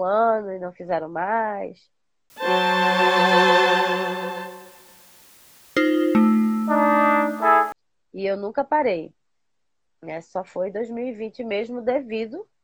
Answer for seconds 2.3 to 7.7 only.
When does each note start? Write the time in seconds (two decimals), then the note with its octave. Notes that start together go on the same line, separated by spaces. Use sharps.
2.40 F#3 C5 A5
5.76 D#4 F4 C5
6.15 A3
6.69 D4 D#4
7.41 E4 G#4 A4